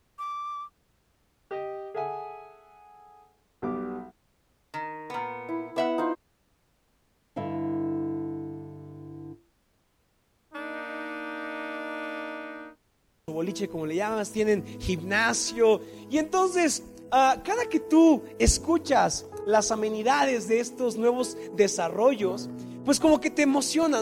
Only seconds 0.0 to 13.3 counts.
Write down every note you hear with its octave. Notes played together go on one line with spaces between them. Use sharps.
D6
G4 D#5
G#4 A4 E5 F#5 G#5
B1 G3 B3 D6
D#3
A#2 B3
E4
B3 D4 E5 F#5
D#4 F4 C5
G2 D3 E4 D#5 F5
A#3 D4 D#4